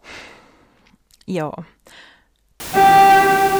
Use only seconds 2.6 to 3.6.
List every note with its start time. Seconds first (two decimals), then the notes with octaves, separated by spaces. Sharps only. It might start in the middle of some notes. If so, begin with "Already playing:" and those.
2.75 G4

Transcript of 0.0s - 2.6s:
Ja.